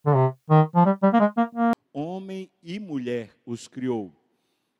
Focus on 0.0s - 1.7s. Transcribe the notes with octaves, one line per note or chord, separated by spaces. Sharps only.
D3
C3
D#3
F3
G3
G3
A#3
G#3
A#3
A#3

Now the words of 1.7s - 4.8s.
homem e mulher os criou.